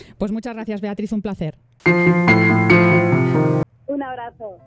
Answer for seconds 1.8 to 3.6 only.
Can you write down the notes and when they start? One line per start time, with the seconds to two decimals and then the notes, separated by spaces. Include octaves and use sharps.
1.86 F3 C7
2.06 F3
2.28 A2 C7
2.49 A2
2.70 F3 C#7
2.92 F3
3.12 C3
3.34 D#3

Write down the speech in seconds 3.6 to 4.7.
Un abrazo.